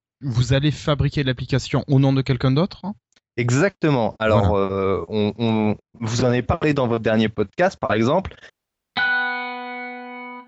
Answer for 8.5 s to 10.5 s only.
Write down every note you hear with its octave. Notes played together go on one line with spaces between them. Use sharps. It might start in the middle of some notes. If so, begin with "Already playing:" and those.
B3 G5 F#6